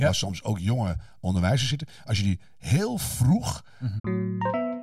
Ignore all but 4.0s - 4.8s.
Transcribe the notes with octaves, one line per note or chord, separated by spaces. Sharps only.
A2 F#3
C5 A#5
B3 E5